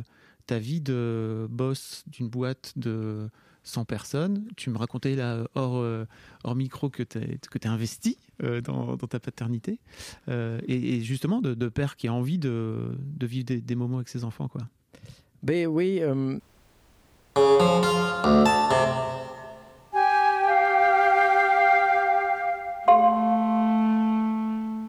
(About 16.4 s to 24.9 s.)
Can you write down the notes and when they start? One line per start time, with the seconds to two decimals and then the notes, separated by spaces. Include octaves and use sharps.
17.36 C#3
17.60 F3
17.83 F4
18.24 D2
18.46 A5
18.71 C3
19.93 G4 G#5
20.47 F5
22.88 A3 G4 F5 C6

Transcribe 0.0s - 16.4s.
ta vie de boss d'une boîte de 100 personnes. Tu me racontais là, hors, euh, micro que tu as, investi euh, dans, ta paternité. Euh, et, justement, de, père qui a envie de, vivre des, moments avec ses enfants. Quoi. Ben oui,